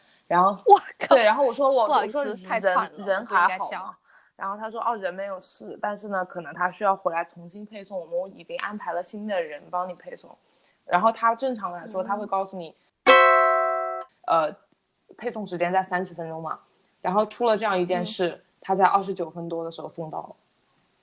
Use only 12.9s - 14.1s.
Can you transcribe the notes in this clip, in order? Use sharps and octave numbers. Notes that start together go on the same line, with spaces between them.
F#4 C5 E5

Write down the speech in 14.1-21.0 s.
呃，配送时间在三十分钟嘛。然后出了这样一嗯件事，他在二十九分多的时候送到了。